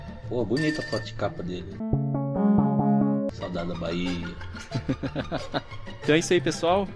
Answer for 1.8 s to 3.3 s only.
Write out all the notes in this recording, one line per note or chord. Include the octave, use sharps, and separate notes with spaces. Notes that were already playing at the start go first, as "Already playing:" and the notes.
Already playing: A3
C#3
C#4
F#3 G#3
C#3
C#3 G#3
C#4